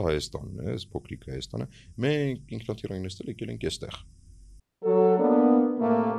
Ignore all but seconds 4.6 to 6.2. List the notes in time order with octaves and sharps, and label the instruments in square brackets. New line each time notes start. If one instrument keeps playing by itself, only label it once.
[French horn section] F#3 A4
A#3 B3 D4
A2 C3 A3 A#3